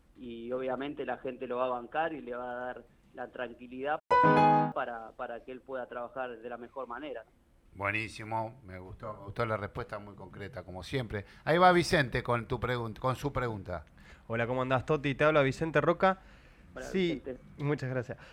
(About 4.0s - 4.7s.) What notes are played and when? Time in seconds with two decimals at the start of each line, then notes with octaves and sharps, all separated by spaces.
4.11 B4 B5
4.23 D#3 G#3 B3
4.36 G#4 G#5